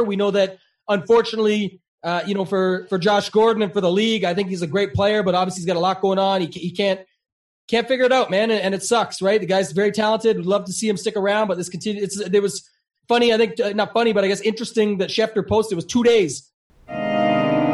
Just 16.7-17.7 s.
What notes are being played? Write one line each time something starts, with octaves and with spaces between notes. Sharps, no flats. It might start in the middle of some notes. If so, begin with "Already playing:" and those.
C3 D#3 G#3 B3 D4 D#5 F5